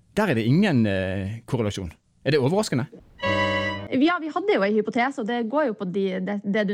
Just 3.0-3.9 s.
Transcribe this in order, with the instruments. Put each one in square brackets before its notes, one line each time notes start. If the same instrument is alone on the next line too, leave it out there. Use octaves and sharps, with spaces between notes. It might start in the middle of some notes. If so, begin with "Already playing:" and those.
[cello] G2 D#4 [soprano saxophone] C#5 [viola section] B5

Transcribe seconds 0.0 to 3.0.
Der er det ingen eh, korrelasjon. Er det overraskende?